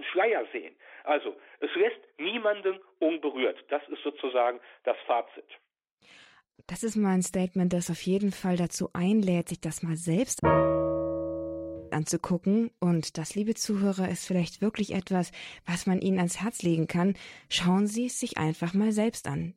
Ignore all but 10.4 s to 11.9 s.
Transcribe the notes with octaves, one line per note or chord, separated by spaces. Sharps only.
D#2 E4 A#4 C#5 D#5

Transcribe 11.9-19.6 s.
anzugucken. Und das, liebe Zuhörer, ist vielleicht wirklich etwas, was man Ihnen ans Herz legen kann. Schauen Sie es sich einfach mal selbst an.